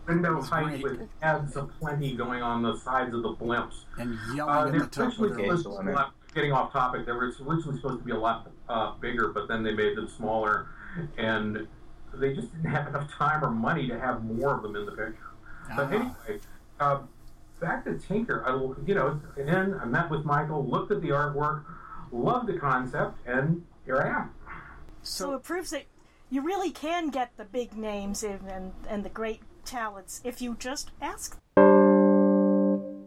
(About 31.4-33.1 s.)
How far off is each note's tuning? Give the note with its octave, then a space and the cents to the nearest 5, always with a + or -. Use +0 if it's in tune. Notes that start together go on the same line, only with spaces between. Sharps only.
G3 +0 D4 +0 C5 +25